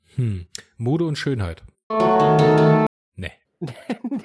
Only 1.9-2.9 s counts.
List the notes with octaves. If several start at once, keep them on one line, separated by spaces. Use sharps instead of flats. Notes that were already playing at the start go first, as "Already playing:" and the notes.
Already playing: A3
F#3
D#3
D#3 A4
A3